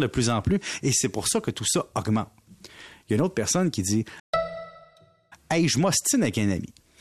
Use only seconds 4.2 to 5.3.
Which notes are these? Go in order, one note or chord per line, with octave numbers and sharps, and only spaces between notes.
E5